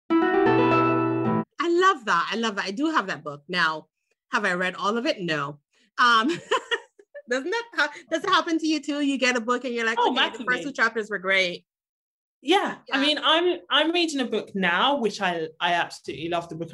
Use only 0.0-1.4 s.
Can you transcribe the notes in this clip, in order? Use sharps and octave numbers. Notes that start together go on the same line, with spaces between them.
E4
F#4
G4
B2 A4
B4
E5
A2 E3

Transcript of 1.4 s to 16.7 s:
I love that. I love that. I do have that book. Now, have I read all of it? No. Um, doesn't that does it happen to you too? You get a book and you're like, oh, okay, the first two chapters were great. Yeah. yeah. I mean, I'm I'm reading a book now, which I I absolutely love the book